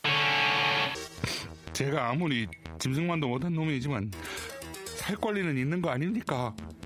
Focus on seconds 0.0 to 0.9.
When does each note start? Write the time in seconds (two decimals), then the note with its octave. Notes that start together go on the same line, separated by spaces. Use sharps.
0.06 D3 C#4